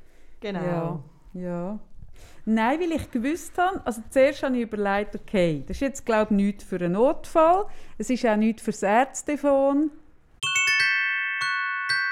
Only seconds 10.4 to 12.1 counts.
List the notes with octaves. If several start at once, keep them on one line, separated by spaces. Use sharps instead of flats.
C#6 F#6 E7 G7
C#7 E7
A6 C#7
G6 B6
C#6 F#6
G6 B6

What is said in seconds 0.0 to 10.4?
Genau. Ja, ja. Nein, weil ich gewusst habe, also zuerst habe ich überlegt, okay, das ist jetzt glaube ich nichts für einen Notfall, es ist auch nichts für das Ärztefon,